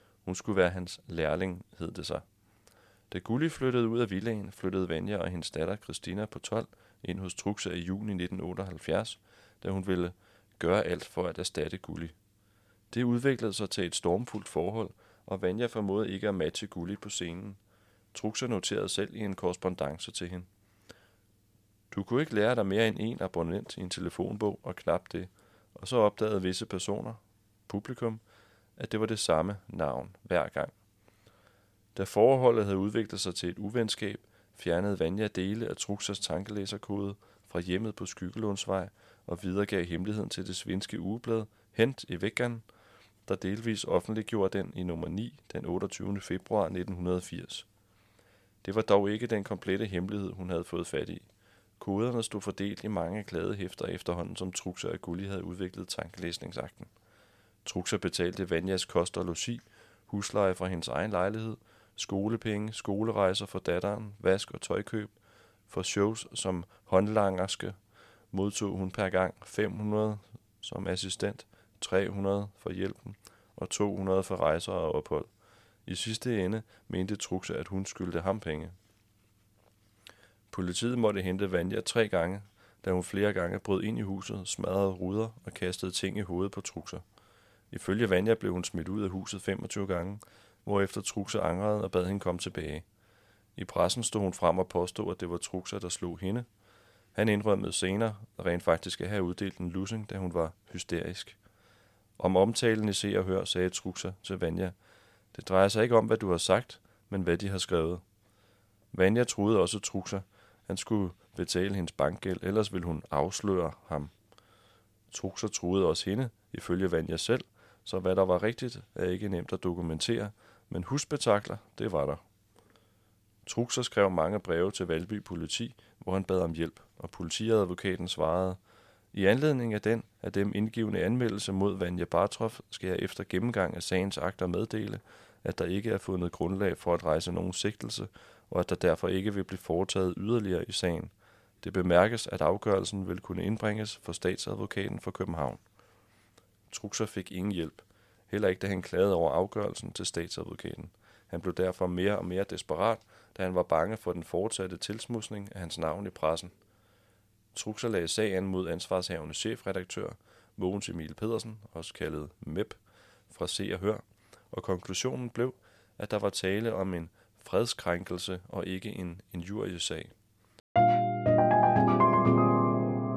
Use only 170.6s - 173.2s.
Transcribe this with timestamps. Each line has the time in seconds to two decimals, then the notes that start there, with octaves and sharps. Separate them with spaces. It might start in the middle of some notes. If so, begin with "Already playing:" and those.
170.76 A#2 G3 D4 F4 F5
171.26 A#2 G3 D4 F4 D#5
171.38 G5
171.51 G#5
171.63 G5
171.76 A#2 G3 C4 F4 G#4 G#5
171.88 D6
172.00 C6
172.13 C6
172.25 A#2 G3 C4 F4 G#4 D6
172.38 D#6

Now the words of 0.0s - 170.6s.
Hun skulle være hans lærling, hed det sig. Da Gulli flyttede ud af villaen, flyttede Vanja og hendes datter Christina på 12 ind hos Truxa i juni 1978, da hun ville gøre alt for at erstatte Gulli. Det udviklede sig til et stormfuldt forhold, og Vanja formåede ikke at matche Gulli på scenen. Truxa noterede selv i en korrespondence til hende. Du kunne ikke lære dig mere end en abonnent i en telefonbog og knap det, og så opdagede visse personer, publikum, at det var det samme navn hver gang. Da forholdet havde udviklet sig til et uvenskab, fjernede Vanja dele af Truxas tankelæserkode fra hjemmet på Skyggelundsvej og videregav hemmeligheden til det svenske ugeblad Hent i Veckan, der delvis offentliggjorde den i nummer 9 den 28. februar 1980. Det var dog ikke den komplette hemmelighed, hun havde fået fat i. Koderne stod fordelt i mange glade hæfter efterhånden, som Truxa og Gulli havde udviklet tankelæsningsakten. Truxa betalte Vanjas kost og logi, husleje fra hendes egen lejlighed, skolepenge, skolerejser for datteren, vask og tøjkøb. For shows som håndlangerske modtog hun per gang 500 som assistent, 300 for hjælpen og 200 for rejser og ophold. I sidste ende mente Truxa, at hun skyldte ham penge. Politiet måtte hente Vanja tre gange, da hun flere gange brød ind i huset, smadrede ruder og kastede ting i hovedet på Truxa. Ifølge Vanja blev hun smidt ud af huset 25 gange, hvorefter Truxa angrede og bad hende komme tilbage. I pressen stod hun frem og påstod, at det var Truxa, der slog hende. Han indrømmede senere rent faktisk at have uddelt en lussing, da hun var hysterisk. Om omtalen i Se og Hør sagde Truxa til Vanja, det drejer sig ikke om, hvad du har sagt, men hvad de har skrevet. Vanja troede også Truxa, han skulle betale hendes bankgæld, ellers ville hun afsløre ham. Truxa troede også hende, ifølge Vanja selv, så hvad der var rigtigt, er ikke nemt at dokumentere, men husbetakler, det var der. Truxer skrev mange breve til Valby politi, hvor han bad om hjælp, og politiadvokaten svarede, i anledning af den af dem indgivende anmeldelse mod Vanja Bartroff skal jeg efter gennemgang af sagens akter meddele, at der ikke er fundet grundlag for at rejse nogen sigtelse, og at der derfor ikke vil blive foretaget yderligere i sagen. Det bemærkes, at afgørelsen vil kunne indbringes for statsadvokaten for København. Truxer fik ingen hjælp, heller ikke da han klagede over afgørelsen til statsadvokaten. Han blev derfor mere og mere desperat, da han var bange for den fortsatte tilsmusning af hans navn i pressen. Truxer lagde sagen mod ansvarshavende chefredaktør Mogens Emil Pedersen, også kaldet MEP, fra Se og Hør, og konklusionen blev, at der var tale om en fredskrænkelse og ikke en injuriesag.